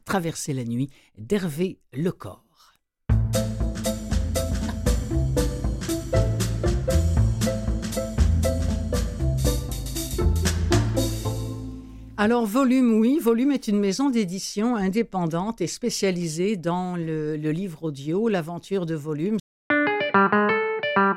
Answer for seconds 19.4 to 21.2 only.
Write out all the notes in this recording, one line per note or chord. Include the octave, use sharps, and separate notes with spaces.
D4
G#4
D5
G3
G#3
A4
D5
G3